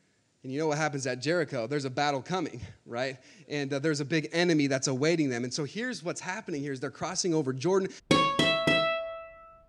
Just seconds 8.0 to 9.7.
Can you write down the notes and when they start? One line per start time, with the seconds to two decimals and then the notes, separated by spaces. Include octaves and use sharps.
8.11 C#5
8.39 E5
8.67 E5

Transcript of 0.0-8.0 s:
And you know what happens at Jericho? There's a battle coming, right? And uh, there's a big enemy that's awaiting them. And so here's what's happening here is they're crossing over Jordan.